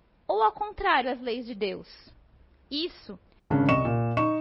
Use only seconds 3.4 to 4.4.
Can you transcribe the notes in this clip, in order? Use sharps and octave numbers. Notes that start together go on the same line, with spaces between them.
G#1 C#3 C#4 D4
C2 D#5 C#6 E7
A#2
D#4 C#6 E7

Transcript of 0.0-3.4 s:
ou ao contrário as leis de Deus? Isso